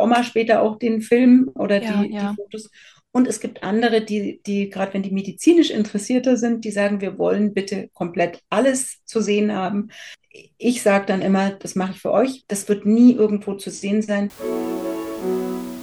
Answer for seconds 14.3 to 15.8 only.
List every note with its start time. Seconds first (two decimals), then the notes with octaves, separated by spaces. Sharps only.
14.39 F#3 B3 E4 A4 C#5
14.79 C#4 E4 A4 C#5
15.18 F#3 B3 E4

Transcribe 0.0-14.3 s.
Oma später auch den Film oder ja, die, ja. die, Fotos. Und es gibt andere, die, die gerade wenn die medizinisch interessierter sind, die sagen, wir wollen bitte komplett alles zu sehen haben. Ich sage dann immer, das mache ich für euch. Das wird nie irgendwo zu sehen sein.